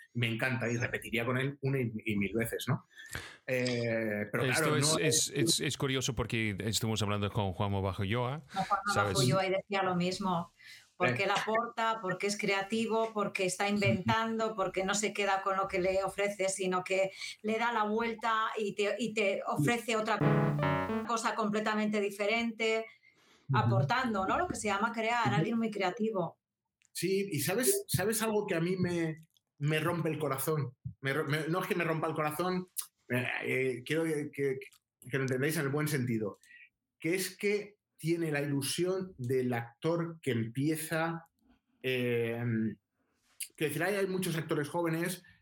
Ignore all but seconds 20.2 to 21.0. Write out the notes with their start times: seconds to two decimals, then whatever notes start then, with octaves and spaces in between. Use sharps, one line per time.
20.21 A#1 D3 E3 G#3
20.59 F#2 D5
20.89 A3 A#3